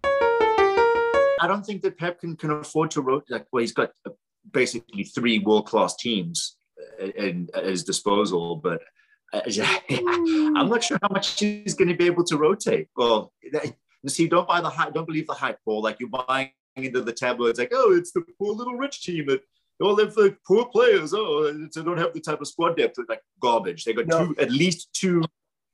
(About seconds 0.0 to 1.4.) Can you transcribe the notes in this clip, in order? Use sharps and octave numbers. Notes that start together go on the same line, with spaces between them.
C#5
A#4
A4
G4
A#4
A#4
C#5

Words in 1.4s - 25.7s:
I don't think that Pep can, can afford to rotate. Like, well, he's got uh, basically three world class teams uh, in, at his disposal, but uh, I'm not sure how much he's going to be able to rotate. Well, see, don't buy the hype. Don't believe the hype, Paul. Like you're buying into the tabloids, like, oh, it's the poor little rich team that all have the poor players. Oh, they don't have the type of squad depth. Like garbage. They got no. two, at least two.